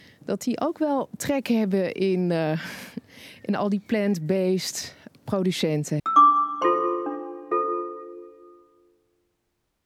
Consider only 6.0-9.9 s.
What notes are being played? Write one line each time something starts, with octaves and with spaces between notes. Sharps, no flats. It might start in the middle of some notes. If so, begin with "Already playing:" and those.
E6
D4 D6
F4 A4 C5 C6
D4
F4 A4 C5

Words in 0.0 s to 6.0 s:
dat die ook wel trek hebben in, in al die plant-based producenten.